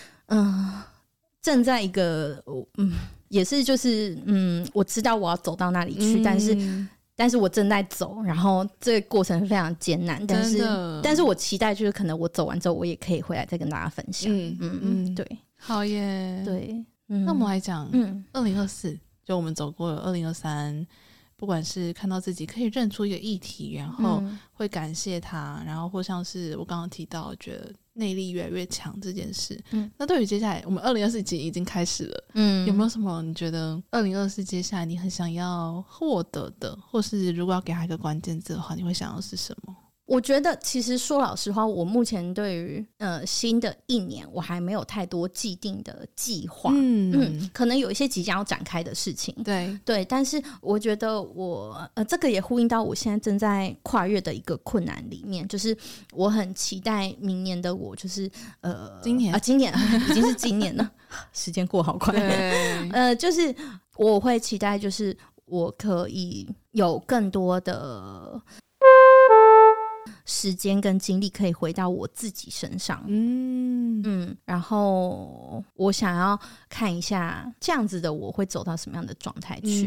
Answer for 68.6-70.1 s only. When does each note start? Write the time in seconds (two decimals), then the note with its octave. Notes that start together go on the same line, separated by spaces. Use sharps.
68.83 C5
69.29 A4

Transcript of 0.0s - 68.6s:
嗯，正在一个嗯，也是就是嗯，我知道我要走到那里去，但是但是我正在走，然后这个过程非常艰难，但是但是我期待就是可能我走完之后，我也可以回来再跟大家分享，嗯嗯嗯，对，好耶，对。那我们来讲，嗯，二零二四，就我们走过了二零二三，不管是看到自己可以认出一个议题，然后会感谢他，然后或像是我刚刚提到，觉得内力越来越强这件事，嗯，那对于接下来我们二零二四集已经开始了，嗯，有没有什么你觉得二零二四接下来你很想要获得的，或是如果要给他一个关键字的话，你会想要是什么？我觉得，其实说老实话，我目前对于呃新的一年，我还没有太多既定的计划。嗯嗯，可能有一些即将要展开的事情。对对，但是我觉得我呃，这个也呼应到我现在正在跨越的一个困难里面，就是我很期待明年的我，就是呃，今年啊，今年已经是今年了，时间过好快。呃，就是我会期待，就是。我可以有更多的